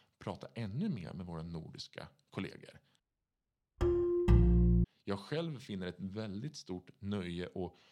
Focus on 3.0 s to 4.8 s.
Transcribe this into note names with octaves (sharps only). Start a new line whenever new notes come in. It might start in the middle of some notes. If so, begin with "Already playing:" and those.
F4
A#1 F3